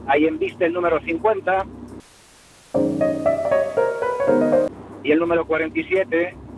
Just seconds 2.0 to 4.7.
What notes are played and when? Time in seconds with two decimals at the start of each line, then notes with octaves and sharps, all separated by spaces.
2.74 F#2 D#3 G#3 C#4 C5 D5
3.01 C#5 D#5
3.26 D5 E5
3.45 D5
3.51 C#5 D#5
3.77 A#4 C5
4.02 B4
4.20 C#5
4.27 D#3 G#3 B3 A#4 C5
4.41 D#5
4.52 C5 D5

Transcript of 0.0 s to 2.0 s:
Ahí embiste el número 50